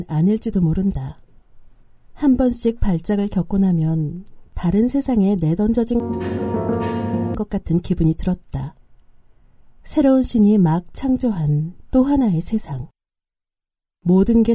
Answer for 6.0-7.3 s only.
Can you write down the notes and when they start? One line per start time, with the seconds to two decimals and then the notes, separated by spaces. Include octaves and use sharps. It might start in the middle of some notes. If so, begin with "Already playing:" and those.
Already playing: F#2 A#3
6.09 F3
6.24 G#2
6.38 G#2 A#3
6.54 F3 A3
6.69 F3 A#3
6.84 G#2
6.98 G#2
7.13 F3